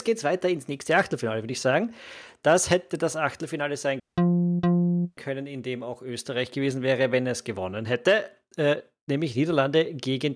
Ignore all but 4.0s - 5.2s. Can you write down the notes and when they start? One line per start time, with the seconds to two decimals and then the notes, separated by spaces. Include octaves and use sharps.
4.18 F3
4.63 F3